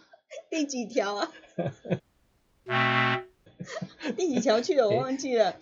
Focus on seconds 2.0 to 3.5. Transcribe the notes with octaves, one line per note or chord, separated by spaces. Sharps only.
B2 A3 C4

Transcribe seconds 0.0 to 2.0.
第几条啊？